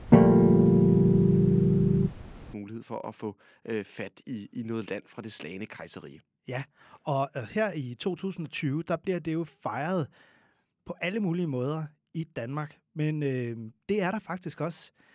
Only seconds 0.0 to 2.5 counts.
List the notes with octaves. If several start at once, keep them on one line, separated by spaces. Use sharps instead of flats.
D2 A#2 F3 G3 A3 A#3